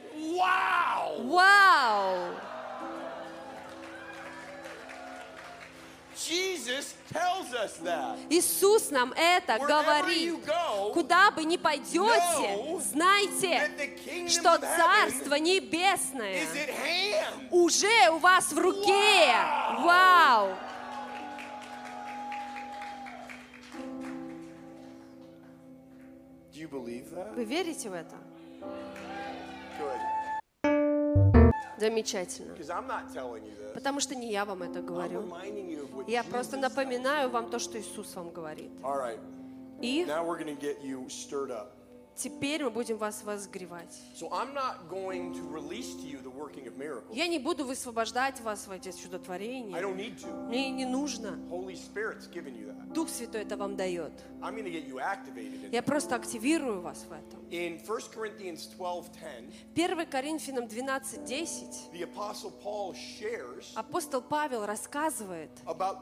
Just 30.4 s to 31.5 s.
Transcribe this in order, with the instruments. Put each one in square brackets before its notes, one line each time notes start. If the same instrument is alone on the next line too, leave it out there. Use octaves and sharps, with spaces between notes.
[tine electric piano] D4
[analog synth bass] G2
[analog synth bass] D#2 [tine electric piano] B2 A3 A#3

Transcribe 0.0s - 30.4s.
Wow! Вау! Иисус нам это говорит. Куда бы ни пойдете, знайте, что Царство Небесное уже у вас в руке. Вау! Вы верите в это? Good.